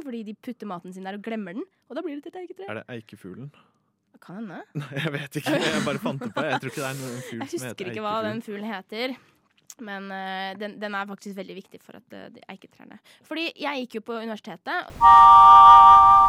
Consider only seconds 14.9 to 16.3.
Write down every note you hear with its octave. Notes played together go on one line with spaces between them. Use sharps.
G5 A#5 D6